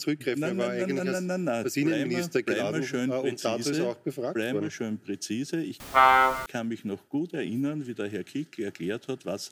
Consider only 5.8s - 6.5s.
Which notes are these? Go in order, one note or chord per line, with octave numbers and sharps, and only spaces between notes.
C3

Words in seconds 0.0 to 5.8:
zurückgreifen. Nein, er war eigentlich nein, nein, nein, nein, als Innenminister geladen schön äh, und dazu ist er auch befragt bleiben worden. schön präzise. Ich